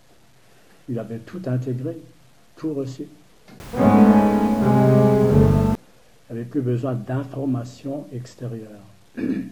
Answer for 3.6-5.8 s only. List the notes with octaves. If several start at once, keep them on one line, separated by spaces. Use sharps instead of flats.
G#2 G#3 A3 B3 C#4
C3 G3 G#3
G1 A3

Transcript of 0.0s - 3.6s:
Il avait tout intégré, tout reçu.